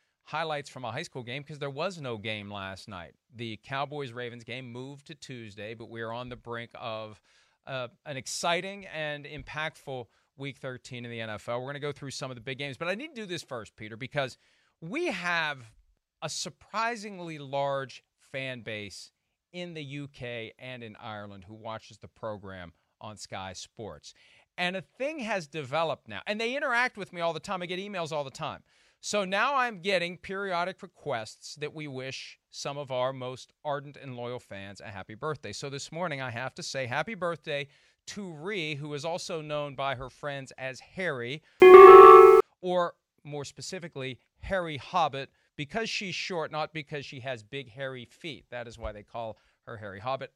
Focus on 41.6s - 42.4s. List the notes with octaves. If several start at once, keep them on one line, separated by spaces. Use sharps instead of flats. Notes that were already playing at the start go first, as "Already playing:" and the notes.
F#4
G4
A4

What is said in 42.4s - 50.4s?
or more specifically, Harry Hobbit, because she's short, not because she has big, hairy feet. That is why they call her Harry Hobbit.